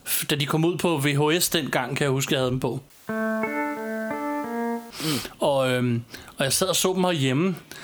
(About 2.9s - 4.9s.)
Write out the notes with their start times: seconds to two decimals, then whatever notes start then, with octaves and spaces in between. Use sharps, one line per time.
3.09 A3
3.43 D4 A4
3.77 A3
4.11 D4 A4
4.44 A#3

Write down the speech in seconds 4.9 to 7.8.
Mm. Og, øhm, og jeg sad og så dem herhjemme,